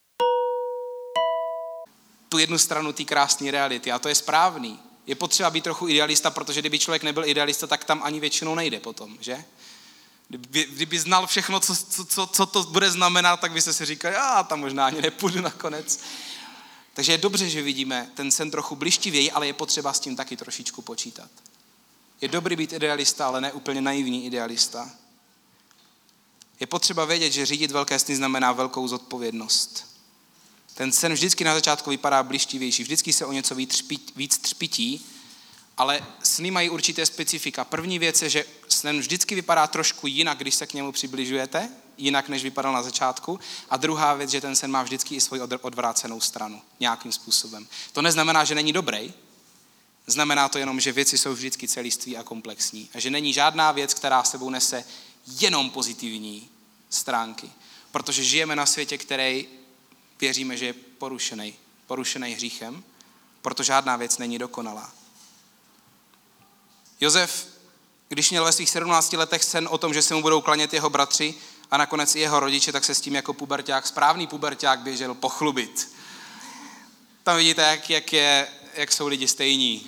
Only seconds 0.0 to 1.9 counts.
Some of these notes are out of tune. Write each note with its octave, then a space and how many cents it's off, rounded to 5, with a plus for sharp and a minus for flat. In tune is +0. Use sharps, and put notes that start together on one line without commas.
B4 +0 A#5 +20
E5 +0 B5 +0